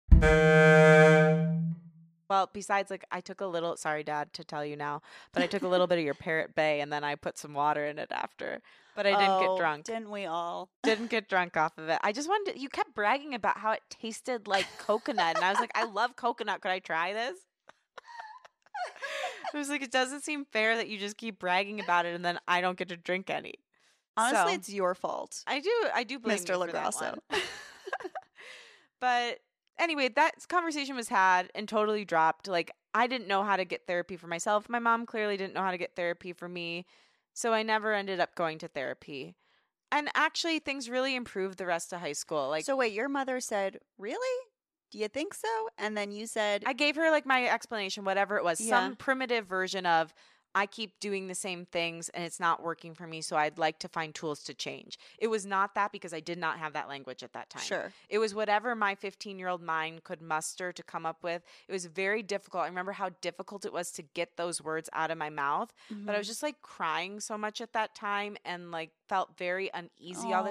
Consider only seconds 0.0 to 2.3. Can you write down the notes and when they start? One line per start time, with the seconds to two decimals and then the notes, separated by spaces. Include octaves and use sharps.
0.12 E3
0.22 D#3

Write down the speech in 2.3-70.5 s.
Well, besides, like I took a little. Sorry, Dad, to tell you now, but I took a little bit of your Parrot Bay, and then I put some water in it after. But I didn't Oh, get drunk. Didn't we all? didn't get drunk off of it. I just wanted. To, you kept bragging about how it tasted like coconut, and I was like, I love coconut. Could I try this? I was like, it doesn't seem fair that you just keep bragging about it, and then I don't get to drink any. Honestly, So- it's your fault. I do. I do blame Mr. LoGrasso. but anyway, that conversation was had and totally dropped. Like I didn't know how to get therapy for myself. My mom clearly didn't know how to get therapy for me. So I never ended up going to therapy. And actually things really improved the rest of high school. Like so wait, your mother said, "Really? Do you think so?" And then you said, I gave her like my explanation, whatever it was, Yeah. some primitive version of I keep doing the same things and it's not working for me, so I'd like to find tools to change. It was not that because I did not have that language at that time. "Sure." It was whatever my 15 year old mind could muster to come up with. It was very difficult. I remember how difficult it was to get those words out of my mouth, but I was mm-hmm. just like crying so much at that time and like felt very uneasy all the